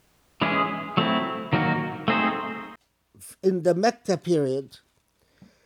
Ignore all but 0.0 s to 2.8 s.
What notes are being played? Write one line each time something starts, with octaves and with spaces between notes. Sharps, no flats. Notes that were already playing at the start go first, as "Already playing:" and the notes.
E3 G#3 C#4 E4 G#4
F#3 A3 C4 E4
D#3 F#3 A#3 D#4 F#4
A3 C4 D#4 G#4 C5